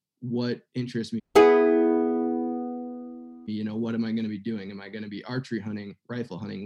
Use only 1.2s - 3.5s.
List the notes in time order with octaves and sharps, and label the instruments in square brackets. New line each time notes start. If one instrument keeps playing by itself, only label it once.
[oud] B3 E4 G#4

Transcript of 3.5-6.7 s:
You know, what am I going to be doing? Am I going to be archery hunting, rifle hunting?